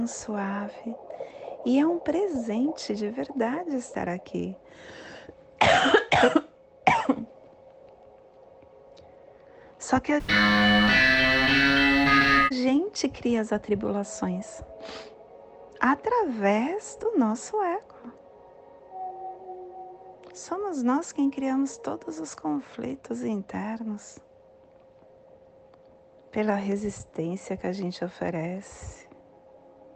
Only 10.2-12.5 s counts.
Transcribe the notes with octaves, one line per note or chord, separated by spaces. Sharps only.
G#2 F#6 A6 C#7 F#7
F#6 A6 C#7 F#7
C3 F#6 B6 E7 G7
F#6 B6 E7 G7
C#3 F#6 B6 E7 G7
F#6 B6 E7 G7
C#3 D#6 G#6 C7
C#3